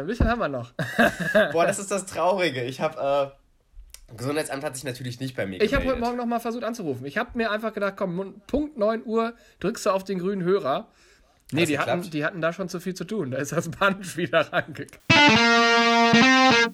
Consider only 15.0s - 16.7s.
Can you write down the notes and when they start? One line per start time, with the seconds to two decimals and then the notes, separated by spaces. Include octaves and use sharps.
15.10 E4
15.16 D4
15.29 A3
15.36 A#3
16.14 A#3
16.22 C4
16.52 A#3